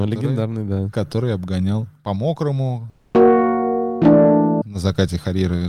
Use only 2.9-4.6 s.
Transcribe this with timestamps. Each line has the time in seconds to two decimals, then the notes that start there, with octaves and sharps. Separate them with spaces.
3.15 A#3 F#4
4.02 E3 A3 D4